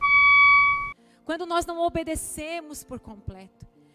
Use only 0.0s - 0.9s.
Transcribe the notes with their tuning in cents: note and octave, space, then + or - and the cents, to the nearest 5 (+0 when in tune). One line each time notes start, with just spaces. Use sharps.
C#6 +40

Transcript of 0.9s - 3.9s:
Quando nós não obedecemos por completo.